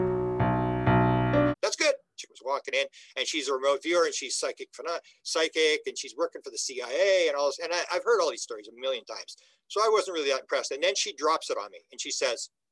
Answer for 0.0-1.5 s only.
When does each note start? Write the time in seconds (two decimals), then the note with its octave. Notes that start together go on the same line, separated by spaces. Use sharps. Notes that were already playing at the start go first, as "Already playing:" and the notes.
Already playing: B1 F#3 D#4
0.40 B1
0.87 B1
1.33 D4